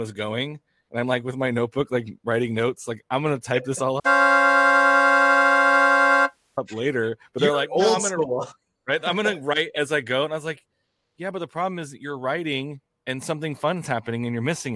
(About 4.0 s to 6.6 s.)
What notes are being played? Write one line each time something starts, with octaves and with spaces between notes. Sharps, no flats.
C#4 C5 F5